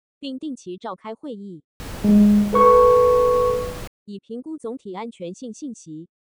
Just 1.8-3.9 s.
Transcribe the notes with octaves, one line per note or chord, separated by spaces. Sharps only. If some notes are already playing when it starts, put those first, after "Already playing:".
G#3
A4 B4 C#6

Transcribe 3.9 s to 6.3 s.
以评估总体安全性信息。